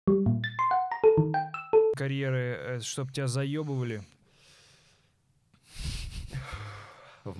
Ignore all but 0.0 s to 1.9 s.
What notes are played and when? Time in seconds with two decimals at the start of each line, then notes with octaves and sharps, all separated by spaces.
0.08 G3
0.26 A#2
0.44 A6
0.59 C6
0.71 F#5
0.92 A#5
1.04 A4
1.18 D#3
1.34 G5
1.54 E6
1.73 A4